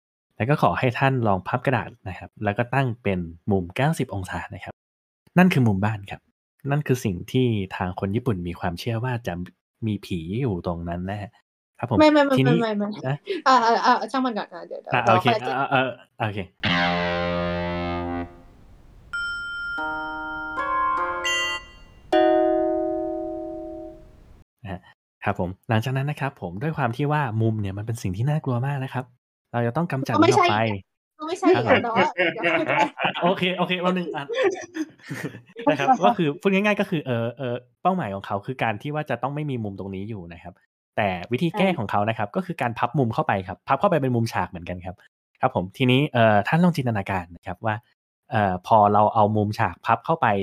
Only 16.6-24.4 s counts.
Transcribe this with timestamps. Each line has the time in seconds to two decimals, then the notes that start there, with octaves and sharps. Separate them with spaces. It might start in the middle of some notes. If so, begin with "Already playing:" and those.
16.65 F2 G#2
19.13 F6
19.78 D#3
20.57 C5 C#5
20.97 F3
21.24 B6 F7 G7
22.12 E4 F#4 D#5 F#5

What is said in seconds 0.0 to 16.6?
แล้วก็ขอให้ท่านลองพับกระดาษนะครับ แล้วก็ตั้งเป็น มุม 90 องศานะครับ นั่นคือมุมบ้านครับนั่นคือสิ่งที่ทางคนญี่ปุ่นมีความเชื่อว่าจะมีผีอยู่ตรงนั้นนะฮะครับผมไม่ไม่ไม่ทีไม่นี้ไม่ไม่นะอ่าอ่าอ่าช่างมันก่อนนะเดี๋ยวเดี๋ยวอะเราโอเคค่อยจะอะเออโอเค